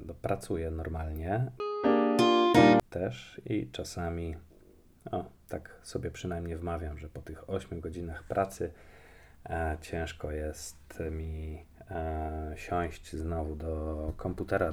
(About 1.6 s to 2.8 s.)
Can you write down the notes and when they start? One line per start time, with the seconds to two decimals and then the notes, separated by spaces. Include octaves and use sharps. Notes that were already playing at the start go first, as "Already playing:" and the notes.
Already playing: G#4
1.84 A#3 D4 G4 A#4
2.19 F4
2.54 A#2 G3 D4 D#4 F4 A#4